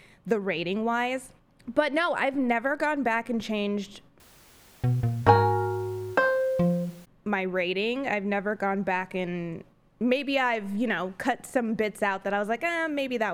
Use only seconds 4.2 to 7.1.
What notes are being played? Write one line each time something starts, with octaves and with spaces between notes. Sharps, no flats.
B2
A#2
G#2 F#4 A#4 G#5
C5
F3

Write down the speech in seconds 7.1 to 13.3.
my rating. I've never gone back and maybe I've, you know, cut some bits out that I was like, eh, maybe that